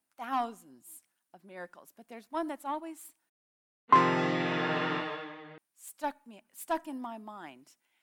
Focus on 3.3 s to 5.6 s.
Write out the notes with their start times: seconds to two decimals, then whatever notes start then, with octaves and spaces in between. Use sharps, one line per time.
3.92 C3 D#3 F3 C6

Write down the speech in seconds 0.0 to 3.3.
thousands of miracles. But there's one that's always